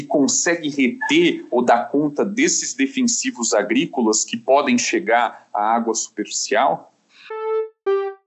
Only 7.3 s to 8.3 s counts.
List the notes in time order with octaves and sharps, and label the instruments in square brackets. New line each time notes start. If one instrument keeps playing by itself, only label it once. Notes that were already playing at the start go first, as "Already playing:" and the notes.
Already playing: [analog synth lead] A4
G4